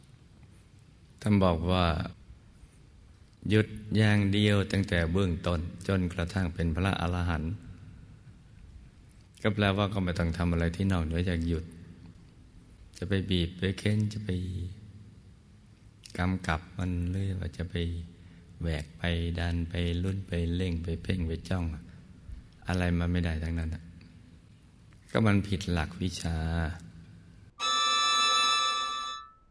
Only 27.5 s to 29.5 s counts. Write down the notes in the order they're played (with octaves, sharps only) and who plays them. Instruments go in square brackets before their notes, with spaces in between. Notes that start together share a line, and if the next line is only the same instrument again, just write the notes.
[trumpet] D6 [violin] E6 A6